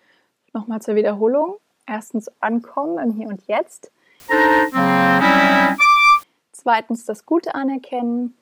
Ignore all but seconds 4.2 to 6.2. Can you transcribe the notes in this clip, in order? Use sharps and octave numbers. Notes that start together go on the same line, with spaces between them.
D4 D#4 A4 C5 A#5
C#3 F#3 A#3 C4
F#3 G3 C4 C#4 D#4 E4
D6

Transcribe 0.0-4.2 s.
nochmal zur Wiederholung. Erstens ankommen im Hier und Jetzt.